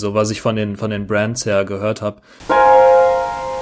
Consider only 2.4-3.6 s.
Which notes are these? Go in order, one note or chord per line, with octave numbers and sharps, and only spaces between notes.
A#4 C5 F5 G#5